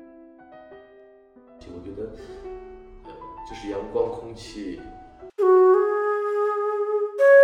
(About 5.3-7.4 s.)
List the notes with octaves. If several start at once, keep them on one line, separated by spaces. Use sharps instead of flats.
G#4
F#4
G#4
C#5